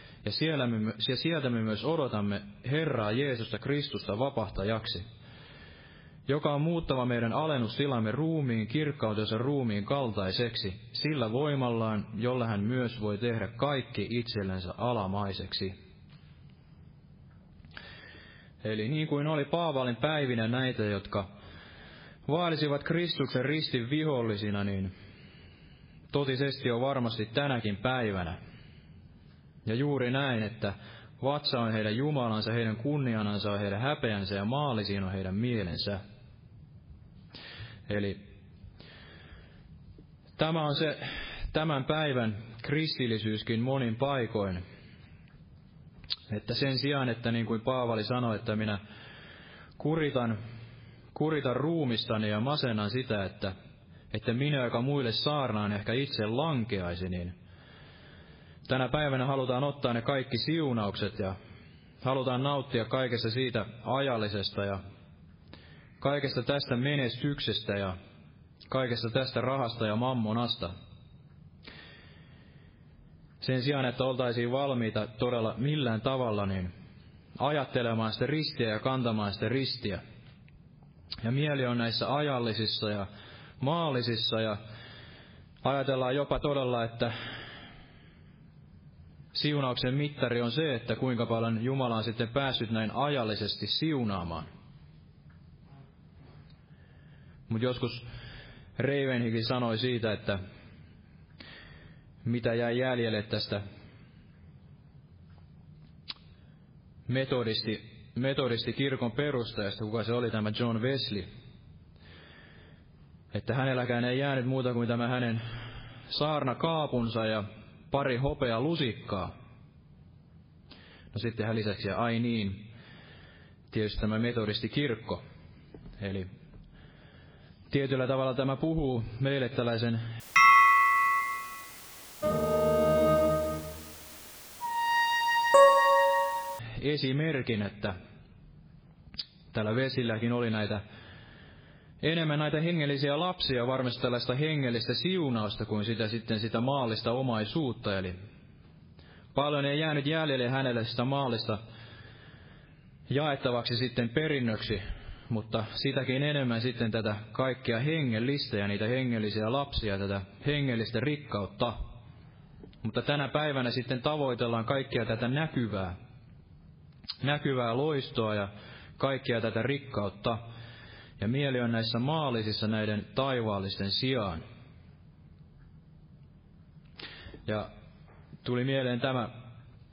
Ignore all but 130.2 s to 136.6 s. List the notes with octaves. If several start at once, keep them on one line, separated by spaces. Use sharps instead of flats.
C#6 E6 B6 C7 D#7 E7
D#2 A3 D#4
A#5
C#5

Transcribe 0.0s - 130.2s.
ja, siellä me, ja sieltä me myös odotamme Herraa Jeesusta Kristusta vapahtajaksi, joka on muuttava meidän alennustilamme ruumiin kirkkautensa ruumiin kaltaiseksi, sillä voimallaan, jolla hän myös voi tehdä kaikki itsellensä alamaiseksi. Eli niin kuin oli Paavalin päivinä näitä, jotka vaelisivat Kristuksen ristin vihollisina, niin totisesti on varmasti tänäkin päivänä. Ja juuri näin, että vatsa on heidän Jumalansa, heidän kunnianansa on heidän häpeänsä ja maalisiin on heidän mielensä. Eli tämä on se tämän päivän kristillisyyskin monin paikoin. Että sen sijaan, että niin kuin Paavali sanoi, että minä kuritan, kuritan ruumistani ja masennan sitä, että, että minä, joka muille saarnaan, ehkä itse lankeaisi, niin tänä päivänä halutaan ottaa ne kaikki siunaukset ja halutaan nauttia kaikesta siitä ajallisesta ja kaikesta tästä menestyksestä ja kaikesta tästä rahasta ja mammonasta. Sen sijaan, että oltaisiin valmiita todella millään tavalla niin ajattelemaan sitä ristiä ja kantamaan sitä ristiä. Ja mieli on näissä ajallisissa ja maallisissa ja ajatellaan jopa todella, että siunauksen mittari on se, että kuinka paljon Jumala on sitten päässyt näin ajallisesti siunaamaan. Mutta joskus Reivenhikin sanoi siitä, että mitä jäi jäljelle tästä metodisti, metodisti kirkon perustajasta, kuka se oli tämä John Wesley. Että hänelläkään ei jäänyt muuta kuin tämä hänen saarna kaapunsa ja pari hopea lusikkaa. No sitten hän lisäksi, ja ai niin, tietysti tämä metodisti kirkko. Eli tietyllä tavalla tämä puhuu meille tällaisen